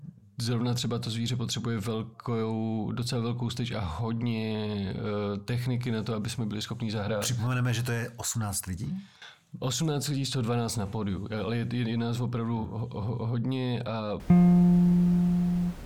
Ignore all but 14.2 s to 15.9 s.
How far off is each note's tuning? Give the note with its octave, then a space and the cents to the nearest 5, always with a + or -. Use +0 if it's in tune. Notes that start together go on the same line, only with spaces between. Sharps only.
F3 +15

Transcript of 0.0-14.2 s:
zrovna třeba to zvíře potřebuje velkou, docela velkou stage a hodně uh, techniky na to, aby jsme byli schopni zahrát. Připomeneme, že to je 18 lidí? 18 lidí, 112 na pódiu, ale je, je, je nás opravdu ho, ho, hodně a